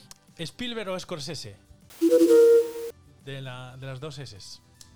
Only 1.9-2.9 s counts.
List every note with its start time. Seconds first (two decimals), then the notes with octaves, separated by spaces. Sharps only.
2.01 E4
2.10 B4
2.19 E4
2.28 A#4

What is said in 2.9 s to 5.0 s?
de, la- de las dos S.